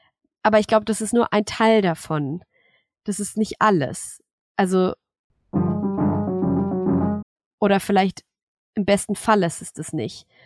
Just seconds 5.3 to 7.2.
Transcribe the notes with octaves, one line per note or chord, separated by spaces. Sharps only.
G2 D3 F3 G3
G#3
G3
G2 D3 F3 G#3
G#3
F#3
F#2 C#3 F3 G3
G3
F#3
F#2 C#3 F3 G3
G#3